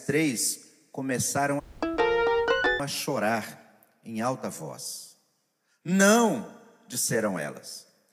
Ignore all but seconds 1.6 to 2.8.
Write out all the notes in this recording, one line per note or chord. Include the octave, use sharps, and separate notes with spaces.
E4
F3 F4 A4 A#4
G4
A#4 C5 F#6
F#4 G#4 B4 A6